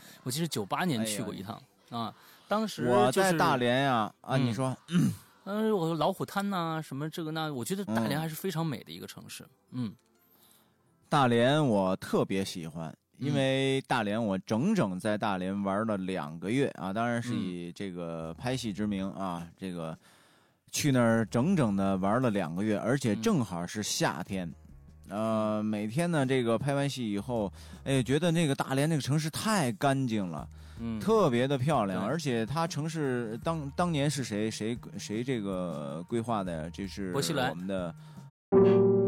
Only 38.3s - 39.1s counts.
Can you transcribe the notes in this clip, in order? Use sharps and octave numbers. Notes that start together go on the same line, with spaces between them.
A#2 F#3 G3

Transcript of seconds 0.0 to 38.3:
我记得九八年去过一趟。啊，当时我在大连呀，啊，你说，嗯，我说老虎滩呐，什么这个那，我觉得大连还是非常美的一个城市。嗯，大连我特别喜欢，因为大连我整整在大连玩了两个月啊，当然是以这个拍戏之名啊，这个去那儿整整的玩了两个月，而且正好是夏天。呃，每天呢，这个拍完戏以后，哎，觉得那个大连那个城市太干净了，嗯，特别的漂亮，而且它城市当当年是谁谁谁这个规划的呀？这是我们的，